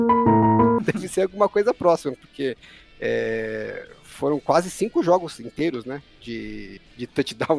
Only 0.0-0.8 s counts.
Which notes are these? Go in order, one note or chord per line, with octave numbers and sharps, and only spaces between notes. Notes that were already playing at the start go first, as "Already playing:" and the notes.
Already playing: A#3
B5
A2 A#5
A#5
A#3 B5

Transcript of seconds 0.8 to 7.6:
deve ser alguma coisa próxima, porque é, foram quase cinco jogos inteiros, né? De, de touchdown